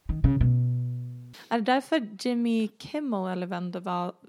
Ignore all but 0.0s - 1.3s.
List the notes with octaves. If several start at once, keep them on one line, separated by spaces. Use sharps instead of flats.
D#3
C#3
B2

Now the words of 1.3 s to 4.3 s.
Är det därför Jimmy Kimmel eller vem det var